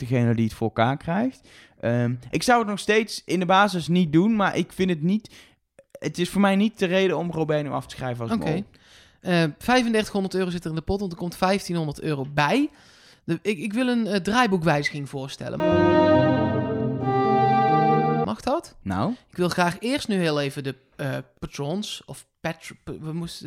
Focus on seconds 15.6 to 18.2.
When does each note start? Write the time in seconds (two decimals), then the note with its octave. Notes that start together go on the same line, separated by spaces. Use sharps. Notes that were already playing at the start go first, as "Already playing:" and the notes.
Already playing: F3 D#4
15.71 G2
15.93 C4
16.15 C3
16.36 A3
16.58 C3
16.80 C3
17.02 C3 G4
17.25 A3
17.46 A3
17.68 D#3
17.90 A#3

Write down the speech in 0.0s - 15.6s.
degene die het voor elkaar krijgt. Ehm, ik zou het nog steeds in de basis niet doen, maar ik vind het niet... Het is voor mij niet de reden om Robert nu af te schrijven als Oké. mol. Eh 3500 euro zit er in de pot, want er komt 1500 euro bij. De, ik, ik wil een eh, draaiboekwijziging voorstellen.